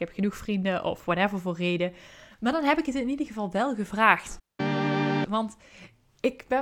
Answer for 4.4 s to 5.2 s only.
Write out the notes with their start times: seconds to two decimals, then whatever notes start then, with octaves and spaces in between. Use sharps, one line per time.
4.59 D3 G3 A#3 D4 G4